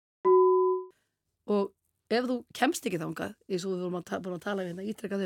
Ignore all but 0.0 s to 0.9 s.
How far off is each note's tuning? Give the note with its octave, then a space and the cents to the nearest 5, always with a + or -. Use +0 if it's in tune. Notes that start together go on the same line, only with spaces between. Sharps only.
F#4 +0 B5 +30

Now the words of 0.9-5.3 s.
Og ef þú kemst ekki þángað eins og við vorum að, að tala við hérna ítrekkað